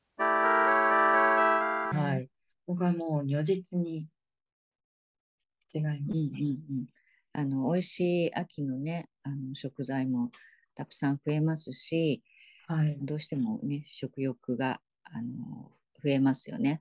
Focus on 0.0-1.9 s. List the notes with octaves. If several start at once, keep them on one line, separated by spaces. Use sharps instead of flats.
A3 E4 G4 D5
A#4
C#5
D5
C#5
E5
F5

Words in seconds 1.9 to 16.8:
はい。僕はもう如実に違いますうんうんね。うん。あの、美味しい秋のね、あの食材もたくさん増えますし、はい。どうしてもね、食欲が、あの、増えますよね。